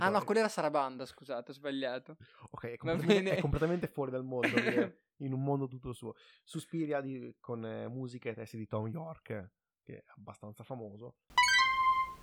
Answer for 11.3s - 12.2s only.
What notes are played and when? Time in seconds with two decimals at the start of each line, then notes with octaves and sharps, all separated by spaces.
11.38 B5
11.43 C#7
11.48 G6
11.53 B6
11.58 C6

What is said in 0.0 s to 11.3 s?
Ah no, quella era Sarabanda, scusate, ho sbagliato. Ok, è completamente, è completamente fuori dal mondo, in un mondo tutto suo. Suspiria di- con eh, musica e testi di Tom York, che è abbastanza famoso.